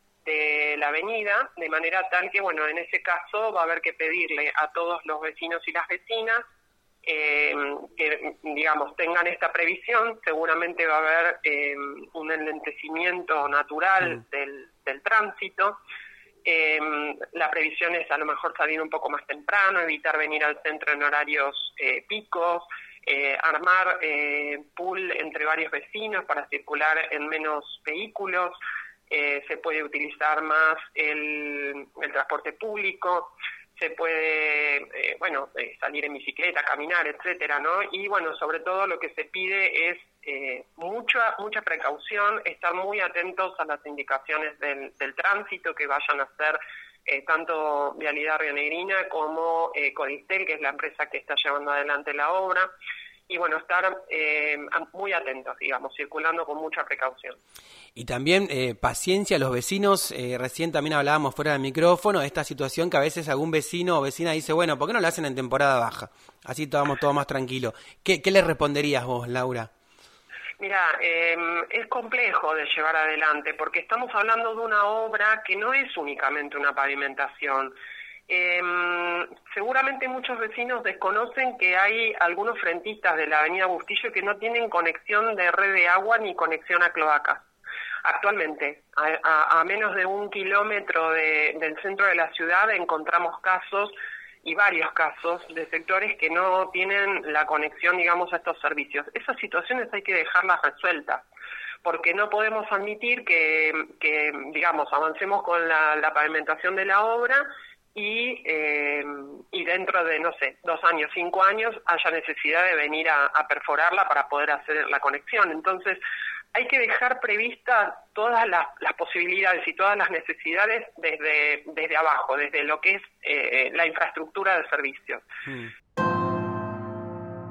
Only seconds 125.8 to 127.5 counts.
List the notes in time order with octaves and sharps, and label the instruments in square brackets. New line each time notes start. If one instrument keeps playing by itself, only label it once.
[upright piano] A#1 G#2 F3 C4 F4 [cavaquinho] C5